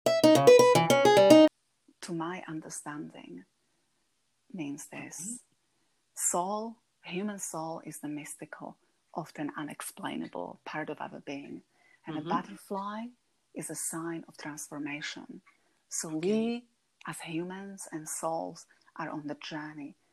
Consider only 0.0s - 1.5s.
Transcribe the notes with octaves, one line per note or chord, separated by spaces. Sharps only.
E5
D#4
C#3
B4
B4
E3
C#4
G#4
G3
D#4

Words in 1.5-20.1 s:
to my understanding, means this mm-hmm. soul, human soul is the mystical, often unexplainable part of our being. And mm-hmm. a butterfly is a sign of transformation. So okay. we, as humans and souls, are on the journey